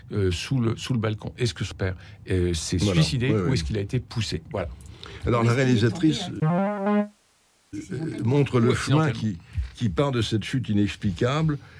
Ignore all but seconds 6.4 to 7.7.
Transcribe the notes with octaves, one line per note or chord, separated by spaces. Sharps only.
D#3
F3
G3
G#3
G3
G#3